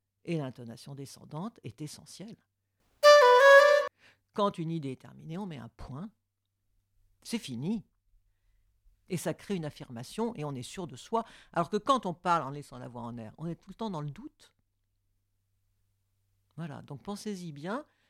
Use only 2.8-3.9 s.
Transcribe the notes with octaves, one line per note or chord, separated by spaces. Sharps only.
D5
B4
C#5
D5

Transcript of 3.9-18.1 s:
Quand une idée est terminée, on met un point. C'est fini. Et ça crée une affirmation et on est sûr de soi. Alors que quand on parle en laissant la voix en air, on est tout le temps dans le doute. Voilà, donc pensez-y bien.